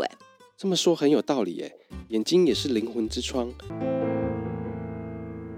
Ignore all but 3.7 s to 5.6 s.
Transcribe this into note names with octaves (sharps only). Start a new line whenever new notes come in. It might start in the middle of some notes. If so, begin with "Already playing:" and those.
Already playing: A2 E3 E4
E3 C4
A2 A#3
E2
E3
E3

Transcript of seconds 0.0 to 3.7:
哎，这么说很有道理。哎，眼睛也是灵魂之窗，